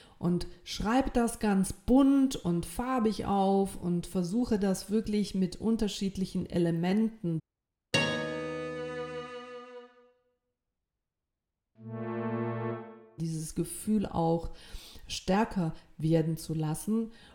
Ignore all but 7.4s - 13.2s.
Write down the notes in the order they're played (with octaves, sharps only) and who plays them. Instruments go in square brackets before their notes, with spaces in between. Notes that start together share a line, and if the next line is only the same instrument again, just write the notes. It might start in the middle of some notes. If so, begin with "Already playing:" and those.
[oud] D#2 D#4 [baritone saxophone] B3 [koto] C#5 A#5
[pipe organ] A#2 A3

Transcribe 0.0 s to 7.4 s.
Und schreib das ganz bunt und farbig auf und versuche das wirklich mit unterschiedlichen Elementen,